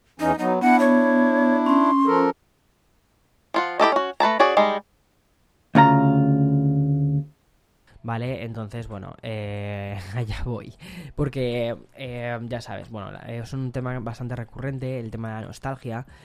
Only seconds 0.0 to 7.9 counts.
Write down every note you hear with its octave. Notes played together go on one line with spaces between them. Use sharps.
E2 E3 C#4 D#4
F#3 B3 D#4
B3 D4 E4 F#5
C#5
C#4 C6
F3 A4 A#4
F3 F4 F#5
E4 G4 A4 D#5
C#4 F#4
A3 B4 A5 A#5
C#4 F#4 G#4 D5
G3 G#3 D#4
D2 C#3 F4 A#5